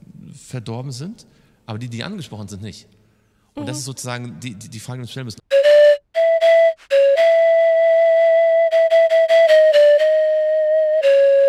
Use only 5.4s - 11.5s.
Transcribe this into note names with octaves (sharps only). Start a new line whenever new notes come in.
C#5
D5
E5
E5
C#5
E5
E5
E5
E5
E5
D#5
D5
D#5
C#5